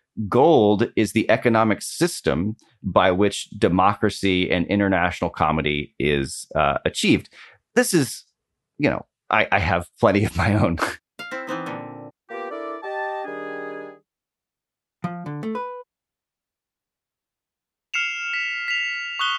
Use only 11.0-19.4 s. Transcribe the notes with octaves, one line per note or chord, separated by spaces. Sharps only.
F5
C4 E4
E3 B3 C4 D#4
A#2 D3
A#3 B3 F4 G4
D4 E4 A4 A#4 D5
G4 D#5 A5
D#3 G3 D4 G#4
F3
D3
A3
B4
F6 C7 C#7 E7 F7
B6
B6 F7
C#6 D#6 F#6 G7